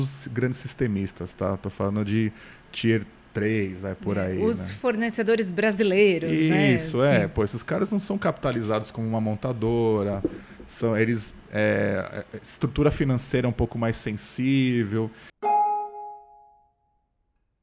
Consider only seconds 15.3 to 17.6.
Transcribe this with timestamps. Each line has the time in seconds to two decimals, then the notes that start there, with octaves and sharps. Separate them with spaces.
15.42 G#4 F5 G#5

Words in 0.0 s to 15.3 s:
dos grandes sistemistas, tá? Estou falando de tier 3, vai por é, aí. Os né? fornecedores brasileiros, né? Isso, né? é. Pô, esses caras não são capitalizados como uma montadora, são eles é, é estrutura financeira um pouco mais sensível.